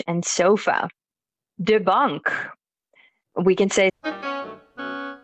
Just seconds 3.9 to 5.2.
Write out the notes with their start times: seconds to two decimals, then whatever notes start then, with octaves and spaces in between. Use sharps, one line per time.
4.04 A#2 C#4 D#4
4.09 G3
4.23 B3 C#4
4.40 G2 D#3 F#3 A3
4.77 B2 F#3 A3 B3 C#4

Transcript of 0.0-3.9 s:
and sofa. De bank. We can say